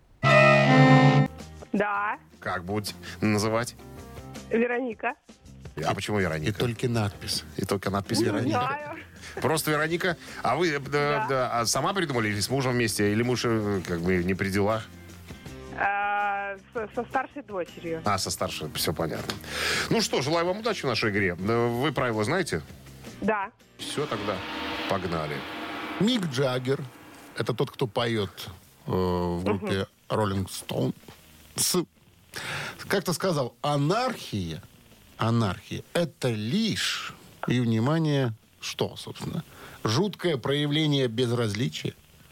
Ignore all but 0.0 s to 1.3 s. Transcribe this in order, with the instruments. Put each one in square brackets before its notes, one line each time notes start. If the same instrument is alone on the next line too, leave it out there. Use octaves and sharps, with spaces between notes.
[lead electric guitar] C#2 [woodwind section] F4 D#6 E6 [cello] D#5 E5
[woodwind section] D3 [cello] C4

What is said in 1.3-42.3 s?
Да. Как будете называть? Вероника. А почему И Вероника? только надпись. И только надпись Не Вероника. знаю. Просто Вероника. А вы э, да, да, а сама придумали или с мужем вместе? Или муж э, как бы не при делах? А, со, со старшей дочерью. А, со старшей, все понятно. Ну что, желаю вам удачи в нашей игре. Вы правила знаете? Да. Все тогда. Погнали. Мик Джаггер. Это тот, кто поет э, в группе Rolling Stone. С- Как-то сказал, анархия, анархия, это лишь, и, внимание, что, собственно, жуткое проявление безразличия,